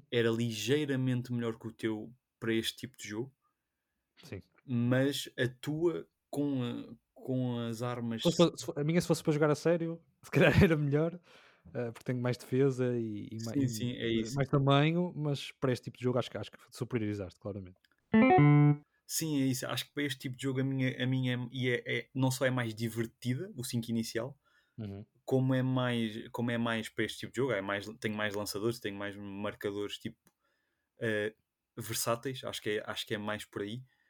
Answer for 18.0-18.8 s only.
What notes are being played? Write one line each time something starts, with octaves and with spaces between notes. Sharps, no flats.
A3
C4
F#4
D3